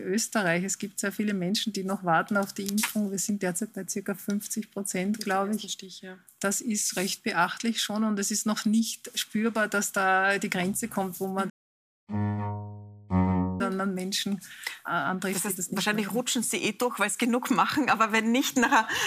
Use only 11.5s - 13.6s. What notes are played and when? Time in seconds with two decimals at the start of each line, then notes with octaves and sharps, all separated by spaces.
12.10 G#2
13.11 F#2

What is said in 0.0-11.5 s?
Österreich. Es gibt sehr viele Menschen, die noch warten auf die Impfung. Wir sind derzeit bei circa 50 Prozent, glaube ich. Stich, ja. Das ist recht beachtlich schon und es ist noch nicht spürbar, dass da die Grenze kommt, wo man mhm.